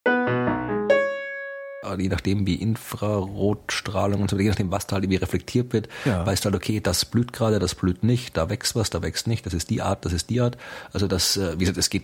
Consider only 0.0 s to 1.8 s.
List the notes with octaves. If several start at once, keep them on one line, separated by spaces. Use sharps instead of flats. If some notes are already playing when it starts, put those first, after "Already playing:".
B3 B4
B2
B1
G#3
C#5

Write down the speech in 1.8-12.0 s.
äh, je nachdem wie Infrarotstrahlung und so, je nachdem was da halt irgendwie reflektiert wird, Ja. weißt du halt, okay, das blüht gerade, das blüht nicht, da wächst was, da wächst nicht, das ist die Art, das ist die Art. Also das, äh, wie gesagt, es geht